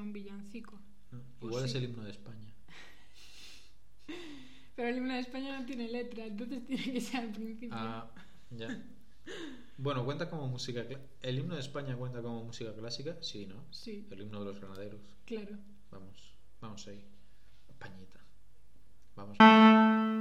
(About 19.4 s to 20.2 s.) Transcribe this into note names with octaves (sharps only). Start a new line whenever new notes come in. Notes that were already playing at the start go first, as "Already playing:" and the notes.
Already playing: A3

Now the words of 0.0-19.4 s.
un villancico. ¿no? Pues Igual es el himno de España. Pero el himno de España no tiene letra, entonces tiene que ser al principio. Ah, ya. Bueno, cuenta como música. ¿El himno de España cuenta como música clásica? Sí, ¿no? Sí, El himno de los granaderos. claro. Vamos, vamos ahí. Españita. Vamos,